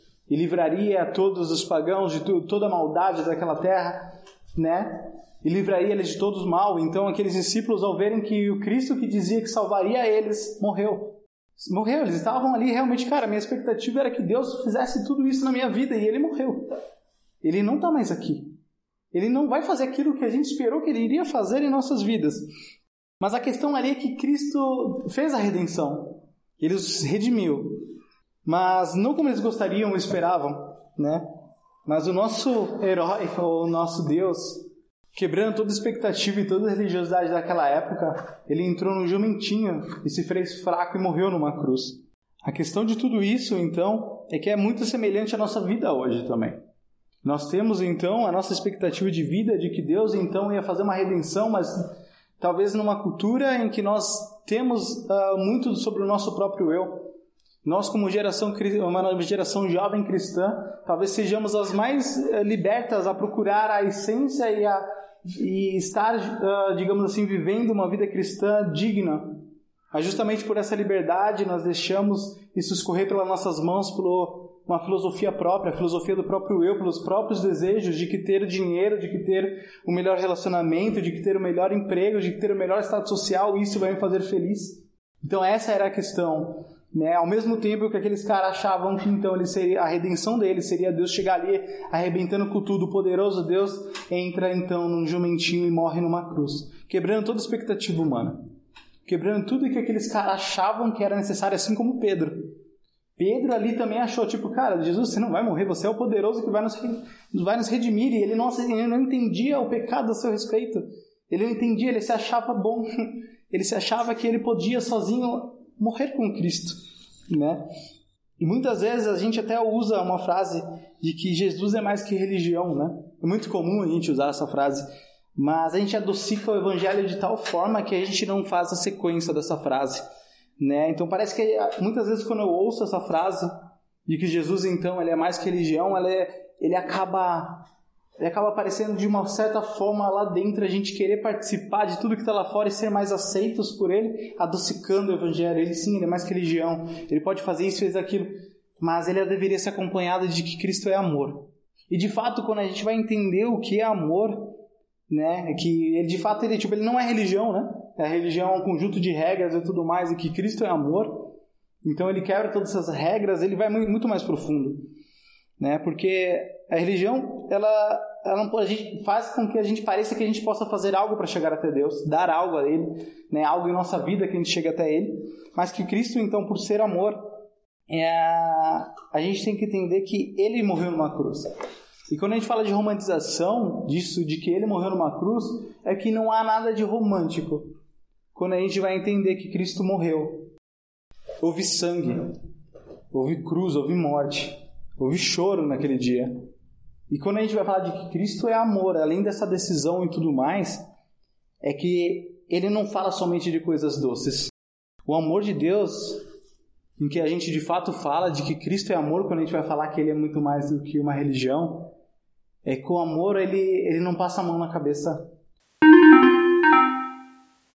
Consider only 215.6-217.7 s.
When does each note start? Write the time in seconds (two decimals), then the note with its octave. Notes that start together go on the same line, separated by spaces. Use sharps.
215.82 D#4
215.93 F4
216.02 D#4
216.12 C4
216.23 F4
216.63 D#4
216.73 C4